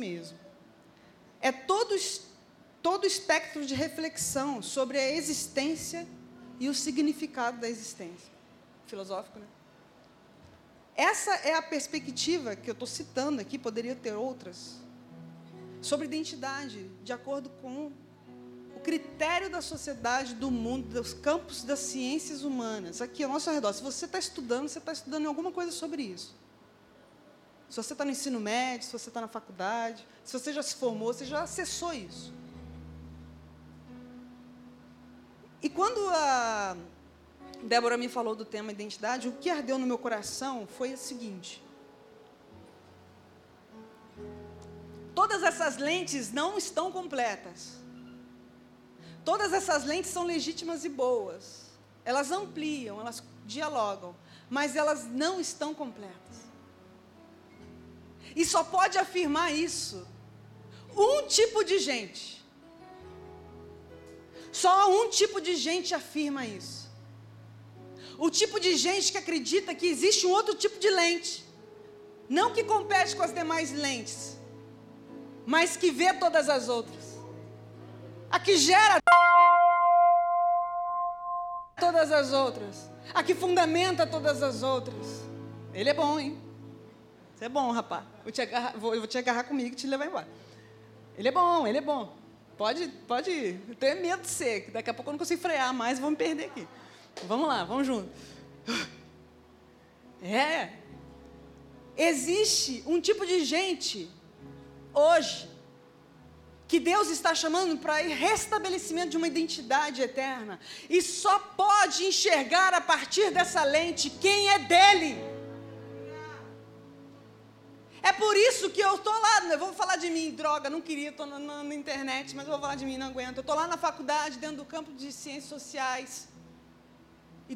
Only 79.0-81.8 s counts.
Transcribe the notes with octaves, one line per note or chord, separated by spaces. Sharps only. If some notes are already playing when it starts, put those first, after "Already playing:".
F5 C6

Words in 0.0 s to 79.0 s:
mesmo. É todo todo o espectro de reflexão sobre a existência e o significado da existência. Filosófico, né? Essa é a perspectiva que eu estou citando aqui, poderia ter outras, sobre identidade, de acordo com critério da sociedade, do mundo, dos campos das ciências humanas, aqui ao nosso redor. Se você está estudando, você está estudando alguma coisa sobre isso. Se você está no ensino médio, se você está na faculdade, se você já se formou, você já acessou isso. E quando a, Débora me falou do tema identidade, o que ardeu no meu coração foi o seguinte: todas essas lentes não estão completas. Todas essas lentes são legítimas e boas. Elas ampliam, elas dialogam, mas elas não estão completas. E só pode afirmar isso um tipo de gente. Só um tipo de gente afirma isso. O tipo de gente que acredita que existe um outro tipo de lente. Não que compete com as demais lentes, mas que vê todas as outras. A que gera